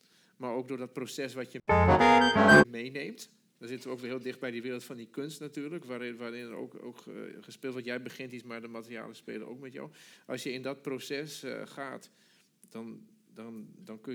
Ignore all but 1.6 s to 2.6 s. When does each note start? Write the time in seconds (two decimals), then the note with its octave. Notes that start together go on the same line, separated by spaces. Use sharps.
1.69 F2 G#3 A4
1.87 D#2 C#3 F#3
2.00 B3 G#4 A#4 F5
2.21 G6
2.36 G2 G#3 A3 C#4
2.48 D2 G6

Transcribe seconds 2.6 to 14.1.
meeneemt. Dan zitten we ook weer heel dicht bij die wereld van die kunst natuurlijk, waarin, waarin er ook, ook eh, gespeeld wordt. Jij begint iets, maar de materialen spelen ook met jou. Als je in dat proces eh, gaat, dan, dan, dan kun